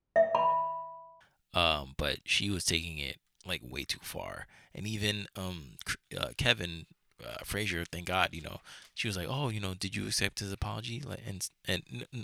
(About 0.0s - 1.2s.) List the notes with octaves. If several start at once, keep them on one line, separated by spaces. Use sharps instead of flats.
E5
B5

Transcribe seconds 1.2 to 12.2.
um, but she was taking it like way too far, and even um uh, Kevin uh, Frazier, thank God, you know, she was like, "Oh, you know, did you accept his apology?" Like, and and